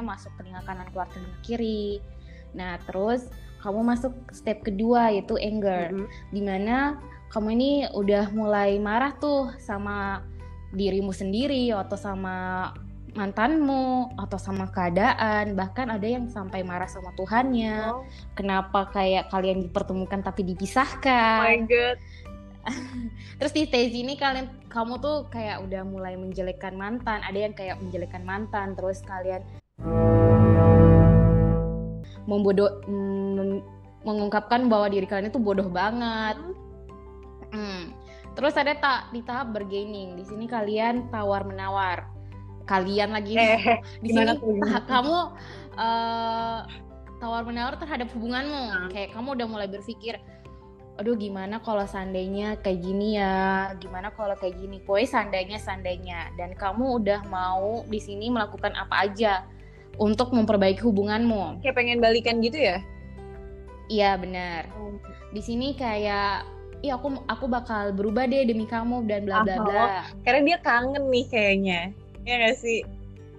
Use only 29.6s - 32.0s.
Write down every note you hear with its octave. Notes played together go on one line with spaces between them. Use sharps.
A1 G2 E3